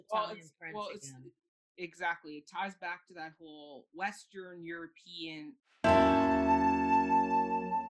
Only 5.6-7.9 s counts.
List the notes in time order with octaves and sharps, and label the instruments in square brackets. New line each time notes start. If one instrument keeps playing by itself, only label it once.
[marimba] D#2 C6 G6 [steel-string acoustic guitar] F#3 A#3 C#4 [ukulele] E4 [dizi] A5